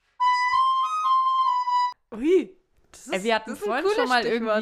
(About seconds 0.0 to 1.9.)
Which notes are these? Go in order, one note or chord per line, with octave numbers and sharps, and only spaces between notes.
B5
C6
D#6
C6
C6
C6
B5
B5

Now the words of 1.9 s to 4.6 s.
Ui. Das Äh, wir hatten ist vorhin schon mal Stichwort.